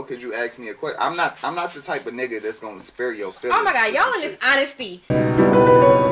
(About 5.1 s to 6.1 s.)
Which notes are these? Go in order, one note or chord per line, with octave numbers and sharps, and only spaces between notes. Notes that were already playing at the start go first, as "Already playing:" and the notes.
Already playing: C#2 B2 G3 B3 D#4
C#2 B2 G3 B3 E4
B4
B4
C#5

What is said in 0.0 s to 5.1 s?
Cause you asked me a question. I'm not. I'm not the type of nigga that's gonna spare your feelings. Oh my god, y'all in this honesty.